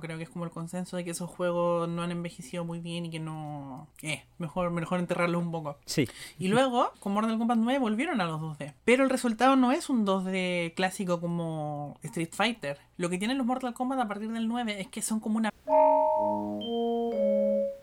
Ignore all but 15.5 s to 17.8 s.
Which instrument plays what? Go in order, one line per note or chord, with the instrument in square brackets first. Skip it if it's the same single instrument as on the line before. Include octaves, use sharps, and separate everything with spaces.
[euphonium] C#4 [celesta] D#5 A5 A#5
[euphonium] G#2
[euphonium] A#3 [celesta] G7
[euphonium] G#3 [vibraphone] C#5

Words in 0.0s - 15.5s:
Creo que es como el consenso de que esos juegos no han envejecido muy bien y que no... Eh, mejor, mejor enterrarlos un poco. Sí. Y luego, con Mortal Kombat 9 volvieron a los 2D. Pero el resultado no es un 2D clásico como Street Fighter. Lo que tienen los Mortal Kombat a partir del 9 es que son como una